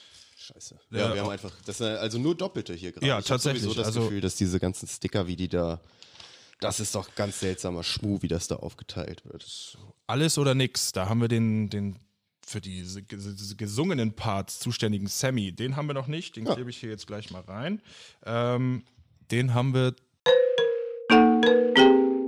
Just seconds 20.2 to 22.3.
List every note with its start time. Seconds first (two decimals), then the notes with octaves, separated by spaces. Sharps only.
20.26 B4 C5
20.58 A#4
21.10 A#3 D#4 A4 F#5
21.43 A#4 B4
21.76 C4 G4 G#4 G5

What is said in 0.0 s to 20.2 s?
Scheiße. Ja, Ja, wir haben einfach, das sind also nur Doppelte hier gerade. Ja, ich tatsächlich. sowieso das Also- Gefühl, dass diese ganzen Sticker, wie die da Das ist doch ganz seltsamer Schmuh, wie das da aufgeteilt wird. Alles oder nix. Da haben wir den, den für die gesungenen Parts zuständigen Sammy. Den haben wir noch nicht. Den ja. klebe ich hier jetzt gleich mal rein. Ähm, den haben wir